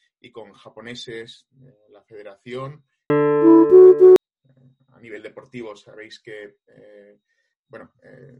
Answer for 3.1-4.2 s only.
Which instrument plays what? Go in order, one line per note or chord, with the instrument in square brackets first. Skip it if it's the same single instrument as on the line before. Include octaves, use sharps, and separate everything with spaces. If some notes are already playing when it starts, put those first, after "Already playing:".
Already playing: [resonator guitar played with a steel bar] D3
[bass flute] E4
F#4
F#4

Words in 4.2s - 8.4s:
Eh, a nivel deportivo, sabéis que, bueno,